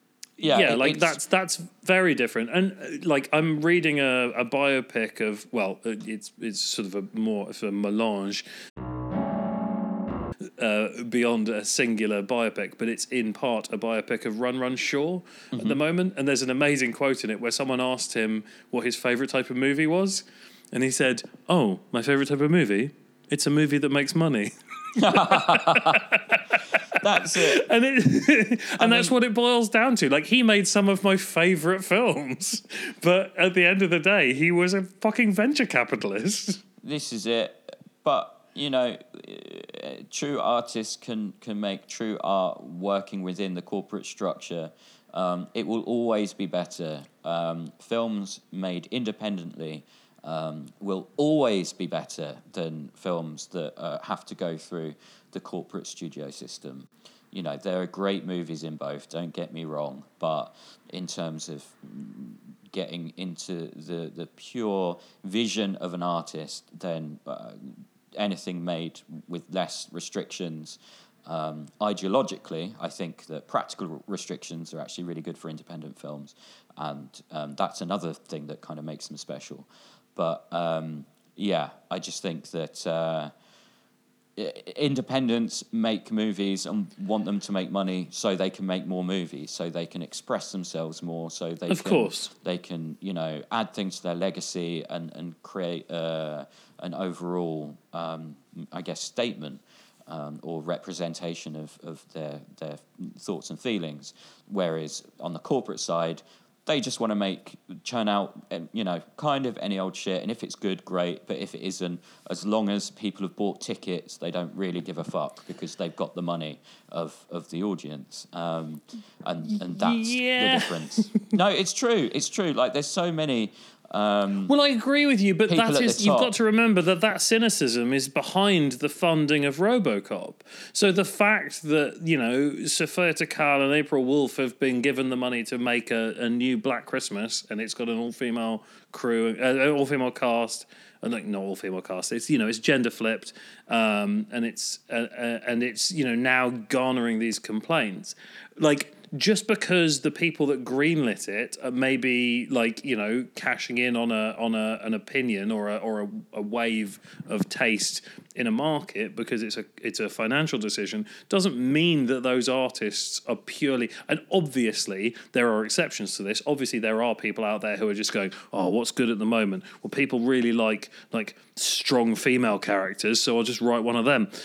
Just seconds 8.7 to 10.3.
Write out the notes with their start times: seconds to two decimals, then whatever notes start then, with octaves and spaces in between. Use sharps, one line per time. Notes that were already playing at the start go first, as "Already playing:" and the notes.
8.77 B1
9.11 F#3 G3 A3 C#4
10.08 A#1 E2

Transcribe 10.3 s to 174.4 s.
uh, beyond a singular biopic, but it's in part a biopic of Run Run Shaw mm-hmm. at the moment. And there's an amazing quote in it where someone asked him what his favorite type of movie was, and he said, "Oh, my favorite type of movie, it's a movie that makes money." that's it. And it, and that's what it boils down to. Like he made some of my favorite films, but at the end of the day, he was a fucking venture capitalist. This is it. but you know, uh, true artists can can make true art working within the corporate structure. Um, it will always be better. Um, films made independently um, will always be better than films that uh, have to go through the corporate studio system. You know, there are great movies in both, don't get me wrong, but in terms of getting into the, the pure vision of an artist, then uh, anything made with less restrictions. Um, ideologically, I think that practical restrictions are actually really good for independent films, and um, that's another thing that kind of makes them special. But um, yeah, I just think that uh, independents make movies and want them to make money so they can make more movies, so they can express themselves more, so they Of can, course. they can you know add things to their legacy and and create uh, an overall um, I guess statement. Um, or representation of, of their their thoughts and feelings, whereas on the corporate side, they just want to make churn out um, you know kind of any old shit and if it's good great but if it isn't as long as people have bought tickets they don't really give a fuck because they've got the money of of the audience um, and and that's Yeah. the difference no it's true it's true like there's so many um, Well, I agree with you, but that at is you've got to remember that that cynicism is behind the funding of RoboCop. So the fact that you know Sophia Takal and April Wolf have been given the money to make a, a new Black Christmas, and it's got an all-female crew, uh, all-female cast. And like not all female cast. It's you know it's gender flipped, um, and it's uh, uh, and it's you know now garnering these complaints. Like just because the people that greenlit it are maybe like you know cashing in on a on a an opinion or a or a, a wave of taste in a market because it's a it's a financial decision doesn't mean that those artists are purely and obviously there are exceptions to this. Obviously there are people out there who are just going oh what's good at the moment? Well people really like like strong female characters so I'll just write one of them.